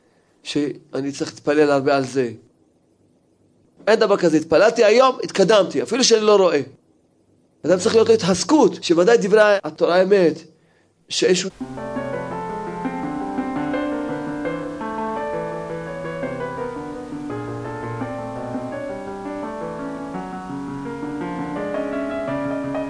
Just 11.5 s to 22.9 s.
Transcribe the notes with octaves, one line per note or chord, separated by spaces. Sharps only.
C3
A3 D5
C3 C#5
F3 B4
F3 A4
G#3
F3
C4
D3
G3
C4
D3
D4 C5
A#3
D3 B4
D3
E3 C5
E3
A3
A3
A3 D5
E3
E3
E3
B3 C#5
E3 C#5
C3 C5
B3 B4
B3 A#4
D3
B3
D3
A#2 G#4
A#2
A#2 A4
A#2
C4 D5
A3
B2
C4
D4 C#5
G3
G3
D4
A3 D5
E3
C#4
C#4
F#3
F#3
C#3
C#3
A#3
D3
F3
D3
G#3 D5
C#4 D#5
C#4 E5
C#4 E5
C#3 D5
C#3
D#5
C#3
D#5